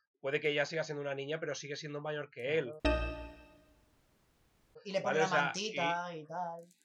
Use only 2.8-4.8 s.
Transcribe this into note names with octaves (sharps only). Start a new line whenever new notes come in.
A#1 D4 D#5 D#6 G6 E7